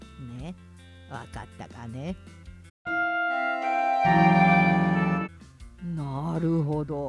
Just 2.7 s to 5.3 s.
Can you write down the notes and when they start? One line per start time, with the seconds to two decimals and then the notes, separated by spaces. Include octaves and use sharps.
2.87 E4 F5
3.29 C4 E5
3.62 F5 G5
4.05 D#2 C#3 E3 F#3 E4 D5 A#5
4.39 D6
4.94 A4